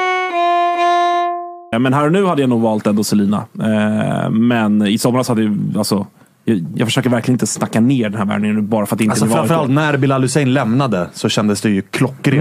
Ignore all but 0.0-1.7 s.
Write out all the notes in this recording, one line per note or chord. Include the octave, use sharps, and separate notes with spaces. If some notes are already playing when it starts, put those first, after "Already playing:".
Already playing: F#4
F4
F4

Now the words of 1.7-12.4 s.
Eh, men här och nu hade jag nog valt ändå Selina. Eh, men i somras hade ju, alltså, jag, jag försöker verkligen inte snacka ner den här värvningen nu bara för att det inte Alltså var framförallt när Bilal Hussein lämnade så kändes det ju klockrent.